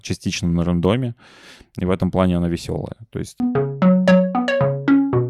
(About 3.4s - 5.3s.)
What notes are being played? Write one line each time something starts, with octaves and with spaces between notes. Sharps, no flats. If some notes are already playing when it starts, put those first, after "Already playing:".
Already playing: B3
C#3
F#3
F#3 C#5
B3
C#5
C#3
C#4
B2